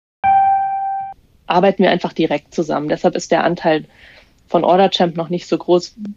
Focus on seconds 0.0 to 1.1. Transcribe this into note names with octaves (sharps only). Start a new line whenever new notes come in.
G5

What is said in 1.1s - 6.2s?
arbeiten, wir einfach direkt zusammen. Deshalb ist der Anteil von OrderChamp noch nicht so groß,